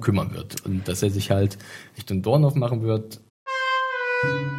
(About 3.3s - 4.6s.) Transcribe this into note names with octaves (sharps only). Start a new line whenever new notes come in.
C5
B4
C#3 C#4 D4